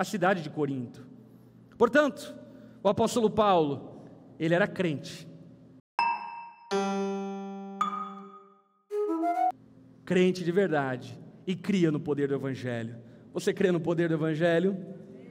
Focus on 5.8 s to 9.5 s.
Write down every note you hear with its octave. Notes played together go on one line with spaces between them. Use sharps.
A#5
G3
D#6
G#4
E4
F5
F#5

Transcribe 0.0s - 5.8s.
cidade de Corinto. Portanto, o apóstolo Paulo, ele era crente,